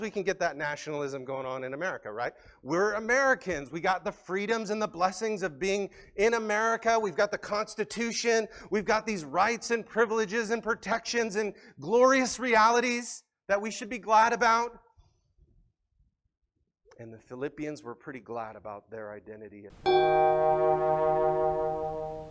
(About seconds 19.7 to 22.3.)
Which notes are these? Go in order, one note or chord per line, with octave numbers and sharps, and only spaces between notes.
D#3 F#4 G5